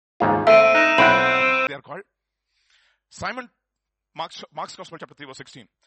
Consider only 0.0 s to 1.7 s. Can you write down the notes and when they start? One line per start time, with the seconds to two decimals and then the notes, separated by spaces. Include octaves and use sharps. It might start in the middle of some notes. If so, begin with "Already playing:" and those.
0.20 D#2 G#2 F4
0.47 A3 C4 E5 E6 D7 D#7
0.74 D#4 F#6 E7
0.98 B1 C4 E4 F#5 B5 G6